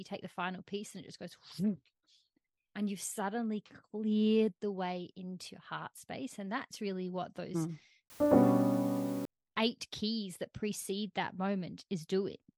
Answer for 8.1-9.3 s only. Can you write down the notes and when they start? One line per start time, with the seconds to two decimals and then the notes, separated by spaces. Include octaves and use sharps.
8.20 D4
8.31 B2 G3 B3 C#4 D4 F#4